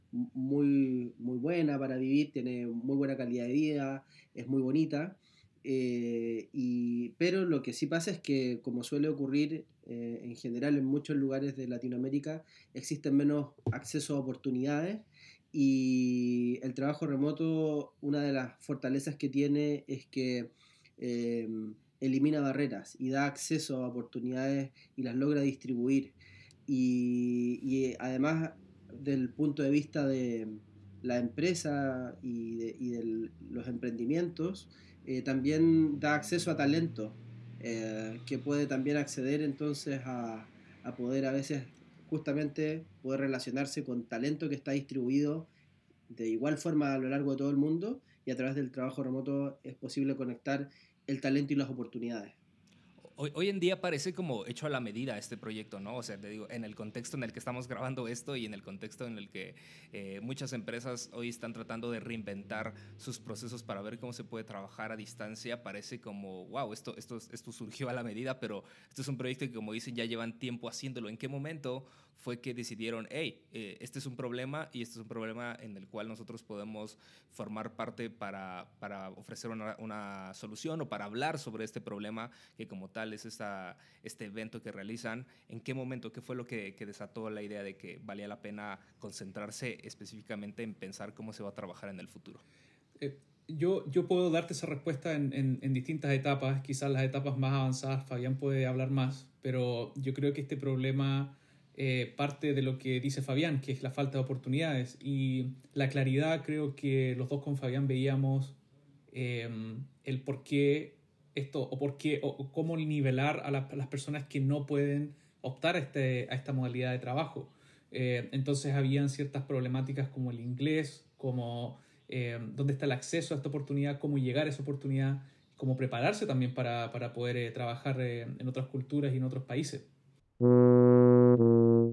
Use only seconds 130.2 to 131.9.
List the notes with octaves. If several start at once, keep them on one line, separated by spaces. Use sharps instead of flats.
B2
A#2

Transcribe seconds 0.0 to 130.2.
muy, muy buena para vivir, tiene muy buena calidad de vida, es muy bonita. Eh, y, pero lo que sí pasa es que, como suele ocurrir eh, en general en muchos lugares de Latinoamérica, existen menos acceso a oportunidades y el trabajo remoto, una de las fortalezas que tiene es que eh, elimina barreras y da acceso a oportunidades y las logra distribuir. Y, y además del punto de vista de la empresa y de, los emprendimientos, eh, también da acceso a talento, eh, que puede también acceder entonces a, poder a veces justamente poder relacionarse con talento que está distribuido de igual forma a lo largo de todo el mundo y a través del trabajo remoto es posible conectar el talento y las oportunidades. Hoy, en día parece como hecho a la medida este proyecto, ¿no? O sea, te digo, en el contexto en el que estamos grabando esto y en el contexto en el que eh, muchas empresas hoy están tratando de reinventar sus procesos para ver cómo se puede trabajar a distancia, parece como, wow, esto, esto, esto surgió a la medida, pero esto es un proyecto que, como dicen, ya llevan tiempo haciéndolo. ¿En qué momento fue que decidieron, hey, eh, este es un problema y este es un problema en el cual nosotros podemos formar parte para, para ofrecer una, una solución o para hablar sobre este problema que como tal es esta, este evento que realizan, en qué momento, qué fue lo que, desató la idea de que valía la pena concentrarse específicamente en pensar cómo se va a trabajar en el futuro. Eh, yo, yo puedo darte esa respuesta en, en, distintas etapas, quizás las etapas más avanzadas, Fabián puede hablar más, pero yo creo que este problema... Eh, parte de lo que dice Fabián, que es la falta de oportunidades. Y la claridad, creo que los dos con Fabián veíamos eh, el por qué esto o por qué o, cómo nivelar a, las personas que no pueden optar a, este, esta modalidad de trabajo. Eh, entonces habían ciertas problemáticas como el inglés, como eh, dónde está el acceso a esta oportunidad, cómo llegar a esa oportunidad, cómo prepararse también para, para poder eh, trabajar en otras culturas y en otros países